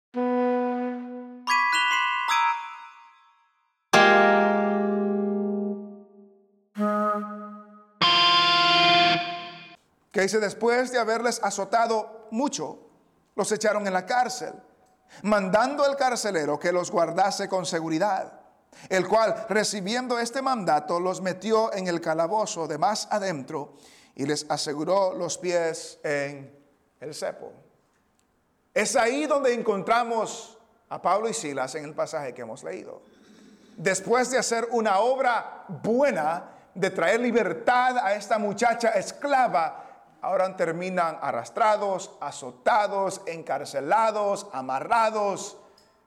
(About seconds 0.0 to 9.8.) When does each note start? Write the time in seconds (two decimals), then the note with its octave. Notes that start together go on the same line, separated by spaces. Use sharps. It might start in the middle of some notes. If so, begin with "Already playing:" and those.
0.16 B3
1.47 B5 C#6 D6 G#6 B6 D#7
1.73 F#6 B6 E7 F7 G7
1.91 C6 C7 E7
2.28 A#5 D#6 E6 G#6 D7 D#7
3.93 G#3 A#3 F4 G4
6.76 G#3
8.02 E3 F4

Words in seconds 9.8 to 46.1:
que dice, después de haberles azotado mucho, los echaron en la cárcel, mandando al carcelero que los guardase con seguridad, el cual, recibiendo este mandato, los metió en el calabozo de más adentro y les aseguró los pies en el cepo. Es ahí donde encontramos a Pablo y Silas en el pasaje que hemos leído. Después de hacer una obra buena, de traer libertad a esta muchacha esclava, ahora terminan arrastrados, azotados, encarcelados, amarrados,